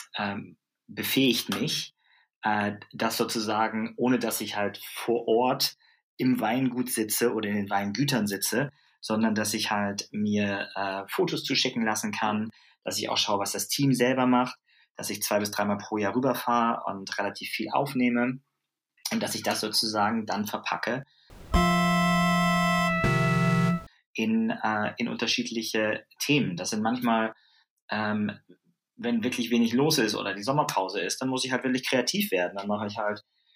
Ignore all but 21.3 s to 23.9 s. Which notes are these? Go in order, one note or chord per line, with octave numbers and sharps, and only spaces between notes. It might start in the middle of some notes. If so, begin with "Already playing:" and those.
F3 E5 F5 C6
C3 D#3 F3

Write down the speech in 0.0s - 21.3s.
ähm, befähigt mich, äh, das sozusagen, ohne dass ich halt vor Ort im Weingut sitze oder in den Weingütern sitze, sondern dass ich halt mir äh, Fotos zuschicken lassen kann, dass ich auch schaue, was das Team selber macht, dass ich zwei bis dreimal pro Jahr rüberfahre und relativ viel aufnehme und dass ich das sozusagen dann verpacke